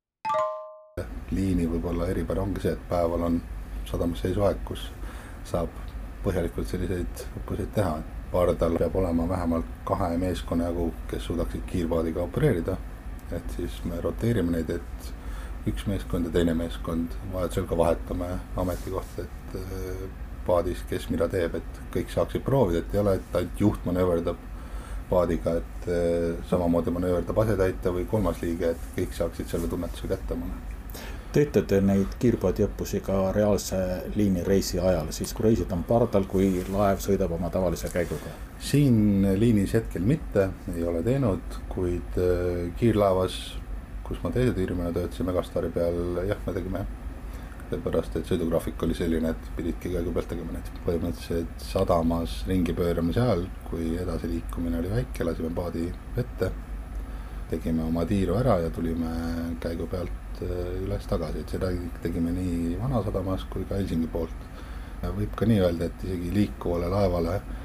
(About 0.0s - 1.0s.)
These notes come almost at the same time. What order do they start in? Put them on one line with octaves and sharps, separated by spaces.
A5 D6 D#5 C6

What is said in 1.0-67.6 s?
liini võib-olla eripära ongi see, et päeval on sadamas seisuaeg, kus saab põhjalikult selliseid õppuseid teha, et pardal peab olema vähemalt kahe meeskonna jagu, kes suudaksid kiirpaadiga opereerida. et siis me roteerime neid, et üks meeskond ja teine meeskond, vajadusel ka vahetame ametikohta, et äh, paadis, kes mida teeb, et kõik saaksid proovida, et ei ole, et ainult juht manööverdab paadiga, et äh, samamoodi manööverdab asetäitja või kolmas liige, et kõik saaksid selle tunnetuse kätte omale teete te neid kiirpaadiõppusi ka reaalse liinireisi ajal, siis kui reisid on pardal, kui laev sõidab oma tavalise käiguga? siin liinis hetkel mitte, ei ole teinud, kuid äh, kiirlaevas, kus ma teise tiirmena töötasin Megastaari peal, jah, me tegime. Seepärast, et sõidugraafik oli selline, et pididki käigu pealt tegema neid. põhimõtteliselt sadamas ringi pööramise ajal, kui edasiliikumine oli väike, lasime paadi vette. tegime oma tiiru ära ja tulime käigu pealt äh, üles tagasi, et seda tegime nii Vanasadamas kui ka Helsingi poolt. võib ka nii öelda, et isegi liikuvale laevale